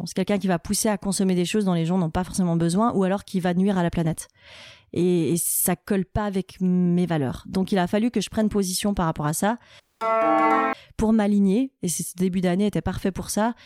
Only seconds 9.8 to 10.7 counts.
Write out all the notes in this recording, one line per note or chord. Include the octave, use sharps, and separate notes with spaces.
A3
D#3
A3
C4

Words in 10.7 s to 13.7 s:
pour m'aligner et ce début d'année était parfait pour ça.